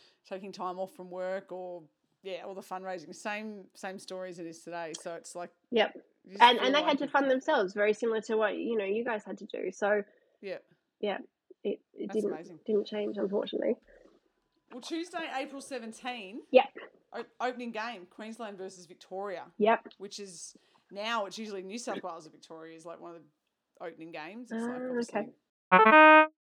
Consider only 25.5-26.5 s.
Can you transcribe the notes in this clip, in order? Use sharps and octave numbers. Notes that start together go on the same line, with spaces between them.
F#3
A4
A3
D#4